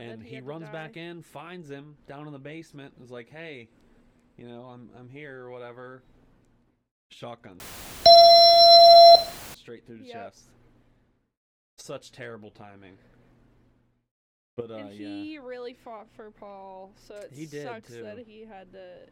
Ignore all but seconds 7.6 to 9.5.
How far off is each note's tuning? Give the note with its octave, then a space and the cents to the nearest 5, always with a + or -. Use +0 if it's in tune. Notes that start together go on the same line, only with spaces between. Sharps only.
F5 -45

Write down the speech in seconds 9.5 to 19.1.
straight through the Yep. chest. Such terrible timing. But uh, and yeah, he really fought for Paul, so it He did, sucks too. that he had to